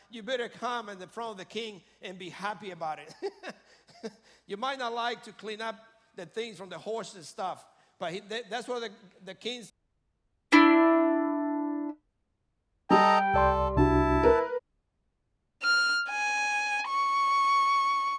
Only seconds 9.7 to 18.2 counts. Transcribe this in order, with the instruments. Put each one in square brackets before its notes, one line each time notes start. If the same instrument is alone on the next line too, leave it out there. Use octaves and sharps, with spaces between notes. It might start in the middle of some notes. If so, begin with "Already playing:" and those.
[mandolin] D4 E4
[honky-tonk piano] G3 G4 [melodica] A4 D#5 A#5 [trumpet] G5
[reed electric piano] C2 D5 C6 [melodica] A4
[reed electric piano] C2 D4 F#4 [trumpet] E4 [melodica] A5
[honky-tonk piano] A#4 B4
[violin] F6
G#5
C#6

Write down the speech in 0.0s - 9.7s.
you better come in the front of the king and be happy about it. you might not like to clean up the things from the horse and stuff, but he, th- that's what the, the kings